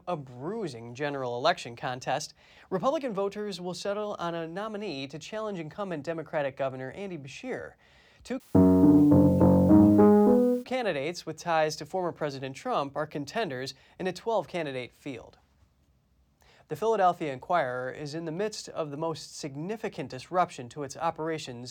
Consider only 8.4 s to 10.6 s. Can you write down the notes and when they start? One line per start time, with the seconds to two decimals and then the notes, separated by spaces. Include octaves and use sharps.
8.55 F#2
8.83 D3
9.11 F#1
9.40 F#1
9.69 G#2
9.98 G#3
10.26 B3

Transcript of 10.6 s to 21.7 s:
candidates with ties to former President Trump are contenders in a 12 candidate field. The Philadelphia Inquirer is in the midst of the most significant disruption to its operations